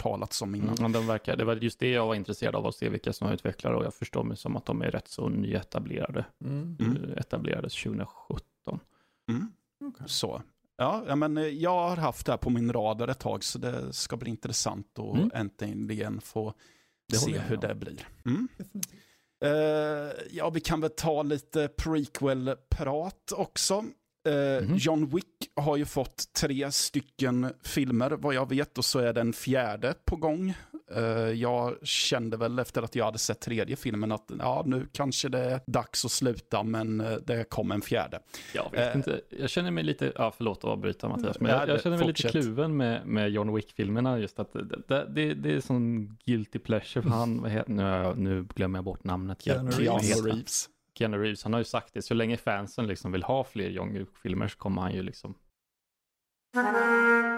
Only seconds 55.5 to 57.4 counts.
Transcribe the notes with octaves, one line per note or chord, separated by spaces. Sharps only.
B3
G#3
A#3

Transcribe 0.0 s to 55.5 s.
talats om innan. Mm, men de verkar, det var just det jag var intresserad av att se vilka som är utvecklare och jag förstår mig som att de är rätt så nyetablerade. Mm. Mm. Eh, Etablerades 2017. Mm. Okej. Så. Ja, ja, men eh, jag har haft det här på min radar ett tag så det ska bli intressant att Mm. äntligen få Det se hur det blir. Mm. Eh, ja, vi kan väl ta lite prequel-prat också. Eh, Mhm. John Wick har ju fått tre stycken filmer vad jag vet och så är det en fjärde på gång. Eh, jag kände väl efter att jag hade sett tredje filmen att ja, nu kanske det är dags att sluta men eh, det kom en fjärde. Jag vet Eh. inte, jag känner mig lite, ja förlåt att avbryta Mattias, men Ja, jag, jag känner mig fortsätt. lite kluven med, med John Wick-filmerna just att det, det, det, det är sån guilty pleasure för han, vad heter, nu, nu glömmer jag bort namnet. Keanu Reeves. Reeves. Keanu Reeves, han har ju sagt det, så länge fansen liksom vill ha fler John Wick-filmer så kommer han ju liksom